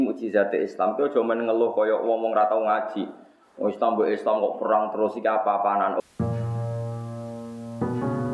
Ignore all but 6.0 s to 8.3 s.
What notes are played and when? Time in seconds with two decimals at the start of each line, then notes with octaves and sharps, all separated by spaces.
6.19 A#2 A#3
7.81 B2 B3
8.01 C#3 C#4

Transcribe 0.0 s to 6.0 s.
mukjizat Islam. Itu cuma ngeluh kaya wong wong ratau ngaji. Oh, Islam mbek Islam kok perang terus iki apa-apaanan.